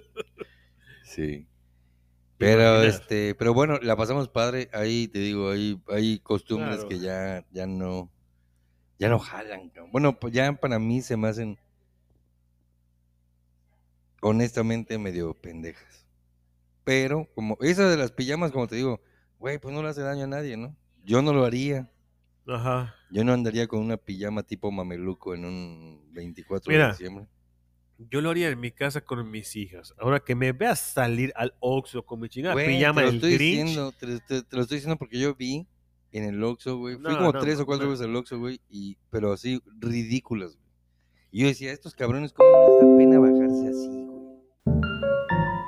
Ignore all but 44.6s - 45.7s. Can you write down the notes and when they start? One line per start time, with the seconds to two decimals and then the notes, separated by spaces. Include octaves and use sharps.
44.66 D#2 C3 D#3 G3 A3
44.83 F6
45.03 C#5
45.29 G#1 F3 A#5 A6
45.47 B5